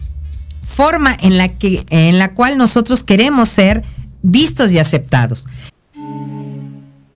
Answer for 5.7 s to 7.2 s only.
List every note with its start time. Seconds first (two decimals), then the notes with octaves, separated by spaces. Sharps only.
5.94 C#3 G#3 C#4 D4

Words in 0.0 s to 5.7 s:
forma en la que en la cual nosotros queremos ser vistos y aceptados.